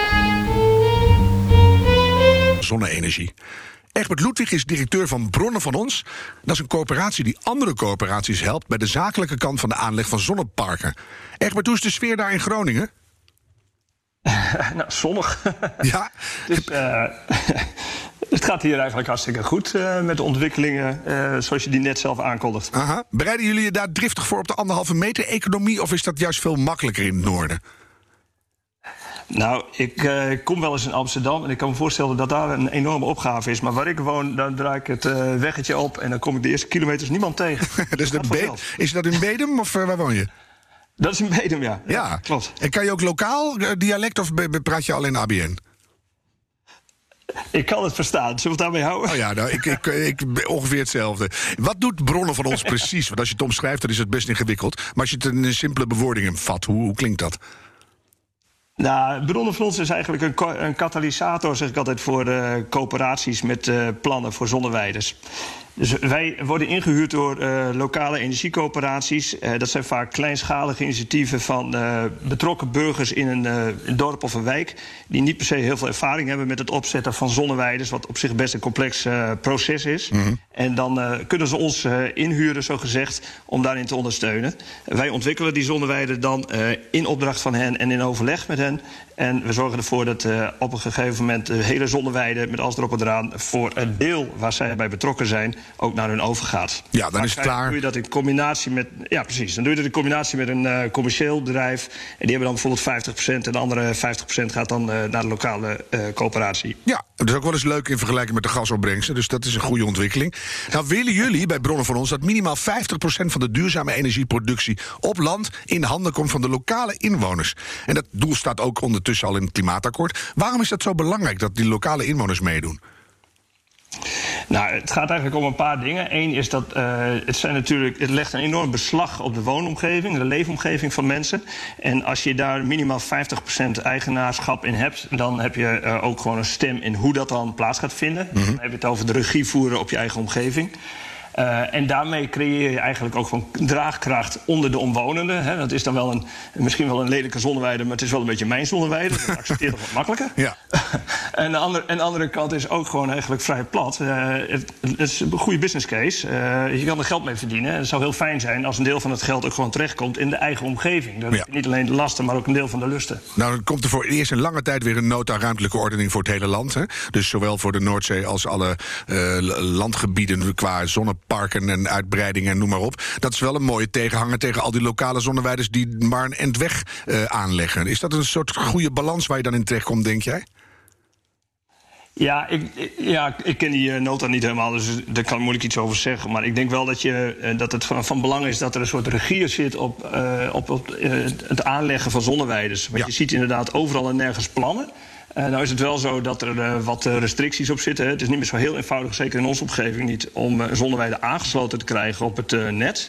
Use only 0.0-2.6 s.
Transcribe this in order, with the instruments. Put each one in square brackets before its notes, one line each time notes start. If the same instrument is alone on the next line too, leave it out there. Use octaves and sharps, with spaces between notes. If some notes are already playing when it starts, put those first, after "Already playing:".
Already playing: [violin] G#4
[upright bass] G#2
[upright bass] A2 [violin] A4
[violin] A#4
[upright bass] F2
F#2
G2
[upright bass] F#2 [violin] A#4
[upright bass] F2 [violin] B4
[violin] C5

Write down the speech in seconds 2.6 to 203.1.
zonne-energie. Egbert Ludwig is directeur van Bronnen van Ons. Dat is een coöperatie die andere coöperaties helpt bij de zakelijke kant van de aanleg van zonneparken. Egbert, hoe is de sfeer daar in Groningen? nou, zonnig. Ja. dus, uh, het gaat hier eigenlijk hartstikke goed uh, met de ontwikkelingen uh, zoals je die net zelf aankondigt. Aha. Bereiden jullie je daar driftig voor op de anderhalve meter economie of is dat juist veel makkelijker in het noorden? Nou, ik uh, kom wel eens in Amsterdam en ik kan me voorstellen dat daar een enorme opgave is. Maar waar ik woon, dan draai ik het uh, weggetje op en dan kom ik de eerste kilometers niemand tegen. dus dat is dat in Bedum of uh, waar woon je? Dat is in Bedum, ja. ja. ja. klopt. En kan je ook lokaal dialect of praat je alleen ABN? Ik kan het verstaan. Zullen we het daarmee houden? Oh ja, nou, ik, ik, ik, ongeveer hetzelfde. Wat doet bronnen van ons precies? Want als je het omschrijft, dan is het best ingewikkeld. Maar als je het in een simpele bewoordingen vat, hoe, hoe klinkt dat? Nou, bronnen van ons is eigenlijk een, een katalysator, zeg ik altijd, voor uh, coöperaties met uh, plannen voor zonneweiders. Dus wij worden ingehuurd door uh, lokale energiecoöperaties. Uh, dat zijn vaak kleinschalige initiatieven van uh, betrokken burgers in een, dorp of een wijk. Die niet per se heel veel ervaring hebben met het opzetten van zonneweiders. Wat op zich best een complex proces is. Mm -hmm. En dan kunnen ze ons inhuren, zo gezegd, om daarin te ondersteunen. Wij ontwikkelen die zonneweiden dan in opdracht van hen en in overleg met hen. En we zorgen ervoor dat op een gegeven moment de hele zonneweide, met alles erop en eraan, voor een deel waar zij bij betrokken zijn, ook naar hun overgaat. Ja, dan is het klaar. doe je dat in combinatie met. Ja, precies. Dan doe je dat in combinatie met een uh, commercieel bedrijf. En die hebben dan bijvoorbeeld 50% en de andere 50% gaat dan uh, naar de lokale coöperatie. Ja, dat is ook wel eens leuk in vergelijking met de gasopbrengsten. Dus dat is een goede ontwikkeling. Nou, willen jullie bij bronnen van ons dat minimaal 50% van de duurzame energieproductie op land in handen komt van de lokale inwoners? En dat doel staat ook ondertussen al in het klimaatakkoord. Waarom is dat zo belangrijk dat die lokale inwoners meedoen? Nou, het gaat eigenlijk om een paar dingen. Eén is dat uh, het, zijn natuurlijk, het legt een enorm beslag op de woonomgeving, de leefomgeving van mensen. En als je daar minimaal 50% eigenaarschap in hebt, dan heb je uh, ook gewoon een stem in hoe dat dan plaats gaat vinden. Mm -hmm. Dan heb je het over de regie voeren op je eigen omgeving. Uh, en daarmee creëer je eigenlijk ook gewoon draagkracht onder de omwonenden. Hè. Dat is dan wel een, misschien wel een lelijke zonneweide, maar het is wel een beetje mijn zonneweide. Dat accepteert toch wat makkelijker. Ja. en, de andere, en de andere kant is ook gewoon eigenlijk vrij plat. Uh, het, het, is een goede business case. Uh, je kan er geld mee verdienen. Het zou heel fijn zijn als een deel van het geld ook gewoon terechtkomt in de eigen omgeving. Dat ja. niet alleen de lasten, maar ook een deel van de lusten. Nou, dan komt er voor eerst een lange tijd weer een nota ruimtelijke ordening voor het hele land. Hè? Dus zowel voor de Noordzee als alle landgebieden qua zonne parken en uitbreidingen en noem maar op. Dat is wel een mooie tegenhanger tegen al die lokale zonneweiders die maar een endweg uh, aanleggen. Is dat een soort goede balans waar je dan in terechtkomt, denk jij? Ja ik, ja, ik ken die uh, nota niet helemaal, dus daar kan moeilijk iets over zeggen. Maar ik denk wel dat, je, uh, dat het van, van, belang is dat er een soort regie zit op, uh, op, op het aanleggen van zonneweiders. Want ja. je ziet inderdaad overal en nergens plannen. Uh, nou is het wel zo dat er uh, wat restricties op zitten. Het is niet meer zo heel eenvoudig, zeker in onze omgeving niet, om uh, aangesloten te krijgen op het net.